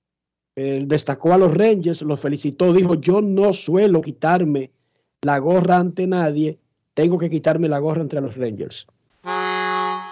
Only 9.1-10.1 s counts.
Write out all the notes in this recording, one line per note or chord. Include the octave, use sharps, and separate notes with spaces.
F#3 G#4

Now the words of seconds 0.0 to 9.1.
Él destacó a los Rangers, los felicitó, dijo, yo no suelo quitarme la gorra ante nadie, tengo que quitarme la gorra entre los Rangers.